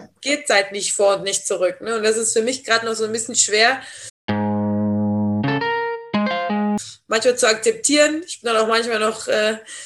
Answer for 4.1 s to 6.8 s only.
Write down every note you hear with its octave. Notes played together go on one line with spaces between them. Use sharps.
G#2
C#3 A4
A#4
G#3
C5 F5
G#3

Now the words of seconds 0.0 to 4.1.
geht es halt nicht vor und nicht zurück. Ne? Und das ist für mich gerade noch so ein bisschen schwer,